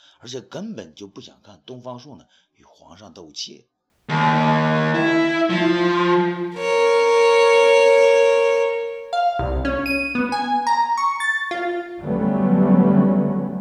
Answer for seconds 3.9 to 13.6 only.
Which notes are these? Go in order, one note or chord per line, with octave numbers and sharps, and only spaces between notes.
D#2
E4
F3
A#4 C#5
F5
C2
C#4
D#7
B3
G#5
A#5
C#6
A6
F4
D3 F#3 G3 A3 B3 C#4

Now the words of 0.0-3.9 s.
而且根本就不想看东方朔呢与皇上斗气，